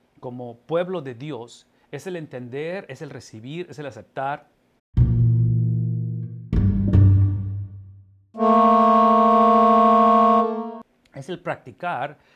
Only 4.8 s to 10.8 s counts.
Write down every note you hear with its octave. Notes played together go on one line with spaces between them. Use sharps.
A#2 E3
F#1 G2
G2 D4
A3 A#3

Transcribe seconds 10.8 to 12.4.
es el practicar